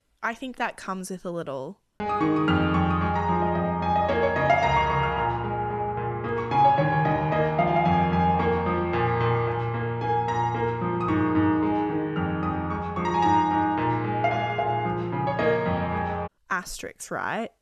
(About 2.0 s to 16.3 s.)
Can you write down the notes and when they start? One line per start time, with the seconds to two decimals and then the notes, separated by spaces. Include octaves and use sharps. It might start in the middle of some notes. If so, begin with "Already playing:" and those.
Already playing: G#3
2.09 D#6
2.20 D#3 C#6
2.36 D#6
2.48 F2 F6
2.74 F2 C#6
2.90 D#6
3.01 G#3 C#6
3.15 A#5
3.28 F3 G#5
3.42 D#5
3.55 F2 D#5
3.82 F2 G#5
3.96 D#5
4.08 A#3 C#5
4.23 C#5
4.36 C#3 D#5
4.50 F5
4.63 C#2 A#5
4.76 C#6
4.90 C#2 C#6
5.03 F6
5.17 A#2
5.43 G#3
5.70 G#3
5.97 A#2
6.24 A#3 D#6
6.38 C#6
6.51 C#3 G#5
6.64 C#5
6.78 D#2 C#5
7.05 D#2 D#5
7.32 A#3 D#5
7.58 F3 F5
7.67 G#5
7.76 F5
7.85 F2 G#5
8.12 F2 G#5
8.39 A#3 C#6
8.66 F3
8.93 A#2
9.20 A#2
9.47 A#2
9.74 A#3
10.01 A#3 G#5
10.28 A#2 A#5
10.54 A#3
10.81 F3
11.01 D#6
11.08 G#2 C#6
11.35 G#2
11.63 G#3
11.89 D#3
12.16 F2 F6
12.43 F2 D#6
12.70 G#3 C#6
12.96 F3 C#6
13.05 A#5
13.14 G#5
13.22 G#2 A#5
13.51 G#2
13.77 A#2
14.04 G#3
14.24 F5
14.31 G#3 G#5
14.58 A#2 F5
14.85 F3
15.12 C#3
15.27 C#5
15.39 A#3 D#5
15.66 F2
15.93 G#3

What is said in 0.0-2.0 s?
I think that comes with a little